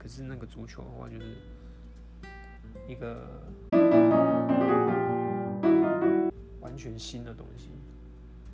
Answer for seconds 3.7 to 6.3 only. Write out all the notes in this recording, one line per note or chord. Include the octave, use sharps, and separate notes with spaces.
F3 D4 E4
A#2 D4 E4
F3 C#4 D#4
A#2
F3 C4 D4
G4
A#2 F#4 G#4
F3 F4 G4
A#2
G2
G2
D#3 E4 F#4
F#3 D#4 F4
G2 E4 F#4